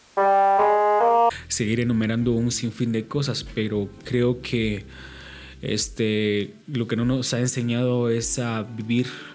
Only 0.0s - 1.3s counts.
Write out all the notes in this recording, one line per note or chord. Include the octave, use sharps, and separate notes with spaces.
G3
G#3
A#3